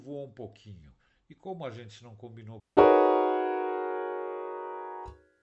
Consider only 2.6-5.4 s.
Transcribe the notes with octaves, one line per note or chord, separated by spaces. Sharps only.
D#4 F#4 G#4 A#4 B4 C#5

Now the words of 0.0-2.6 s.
voa um pouquinho. E como a gente não combinou